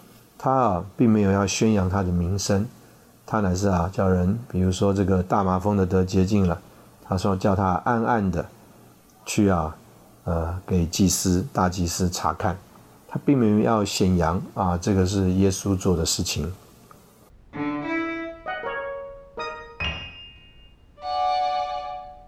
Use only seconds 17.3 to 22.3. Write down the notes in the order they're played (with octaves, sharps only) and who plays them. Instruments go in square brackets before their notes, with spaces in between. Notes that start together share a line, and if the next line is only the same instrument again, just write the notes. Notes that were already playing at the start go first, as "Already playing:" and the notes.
[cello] D3
E4
[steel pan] D#5 F#5
A#4 C#5
A#4 D#5 D#6
[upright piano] D#7 F7
[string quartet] D5 F#5 G#5